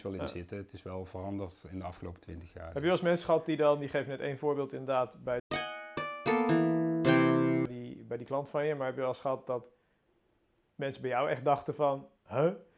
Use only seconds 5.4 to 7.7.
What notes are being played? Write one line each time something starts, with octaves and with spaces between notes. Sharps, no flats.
D#5 F#5 G#5
D5
A#3 B3 A4
E3
C3 E3 G5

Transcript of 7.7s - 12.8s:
die, bij die klant van je, maar heb je wel eens gehad dat mensen bij jou echt dachten van, huh?